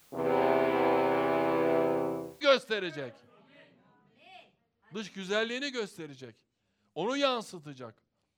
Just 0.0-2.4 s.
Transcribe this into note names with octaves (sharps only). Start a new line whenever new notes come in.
E2 C3 E3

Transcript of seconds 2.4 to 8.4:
gösterecek. Dış güzelliğini gösterecek. Onu yansıtacak.